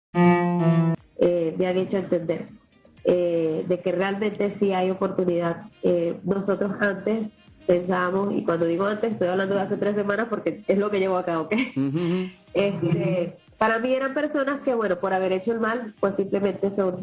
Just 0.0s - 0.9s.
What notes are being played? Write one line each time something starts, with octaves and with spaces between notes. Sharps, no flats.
F3
E3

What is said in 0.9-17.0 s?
eh, me han hecho entender eh, de que realmente sí hay oportunidad. Eh, nosotros antes pensábamos, y cuando digo antes estoy hablando de hace tres semanas porque es lo que llevo acá, ¿ok? este, para mí eran personas que, bueno, por haber hecho el mal, pues simplemente son